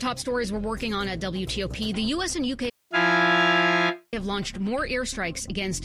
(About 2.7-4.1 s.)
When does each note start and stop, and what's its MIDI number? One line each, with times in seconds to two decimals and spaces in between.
2.93 3.89 53
2.93 3.89 64
2.93 3.89 77
2.93 3.89 80